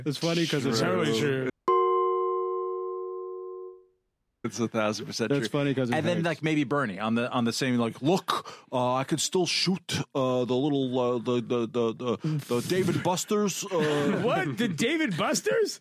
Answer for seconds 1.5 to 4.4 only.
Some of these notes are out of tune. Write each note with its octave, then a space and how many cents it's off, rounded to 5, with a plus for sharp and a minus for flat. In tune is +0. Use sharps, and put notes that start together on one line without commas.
F#4 +0 A#4 -10 C6 +0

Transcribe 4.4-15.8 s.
It's a thousand percent That's true. funny 'cause it and then like maybe Bernie on the on the same like look, uh, I could still shoot uh, the little uh, the, the the the the David Busters. Uh, What? The David Busters?